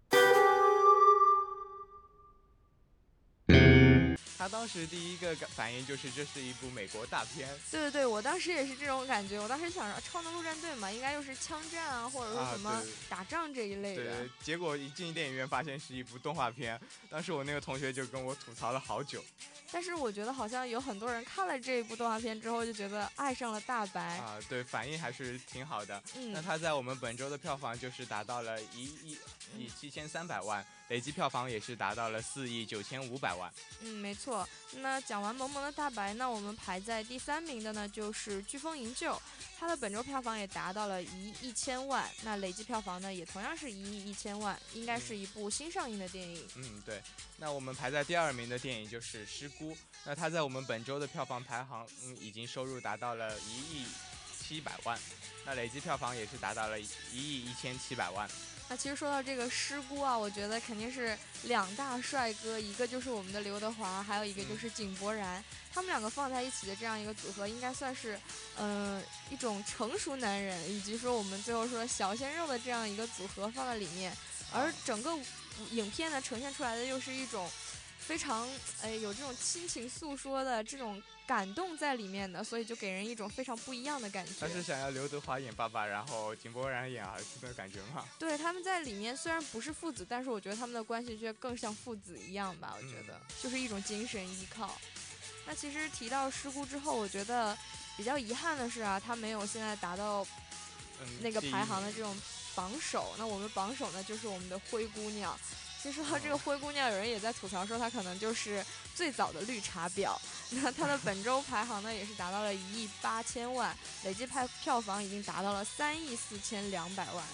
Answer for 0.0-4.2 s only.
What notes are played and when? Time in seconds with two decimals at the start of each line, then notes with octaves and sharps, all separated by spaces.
0.13 G4 B4
0.33 G#4 D6
3.49 E2 C3